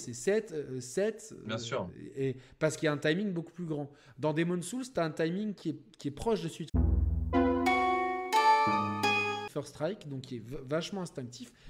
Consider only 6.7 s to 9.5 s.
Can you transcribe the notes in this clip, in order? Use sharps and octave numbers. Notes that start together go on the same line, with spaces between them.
B1 E2
C4 F4 B4
F#4
A4 D5
G#2 D#6
G#4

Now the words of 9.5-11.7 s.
First Strike, donc qui est vachement instinctif.